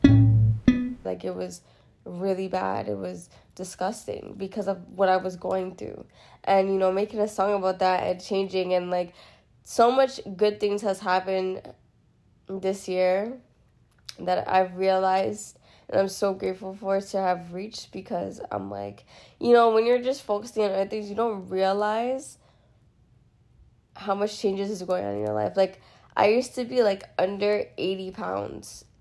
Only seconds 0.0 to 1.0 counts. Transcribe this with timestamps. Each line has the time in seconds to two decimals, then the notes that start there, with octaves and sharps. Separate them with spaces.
0.04 B1 A2 C#4
0.68 B3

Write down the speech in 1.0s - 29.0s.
Like it was really bad. It was disgusting because of what I was going through. And, you know, making a song about that and changing and like so much good things has happened this year that I've realized and I'm so grateful for to have reached because I'm like, you know, when you're just focusing on other things, you don't realize how much changes is going on in your life. Like I used to be like under 80 pounds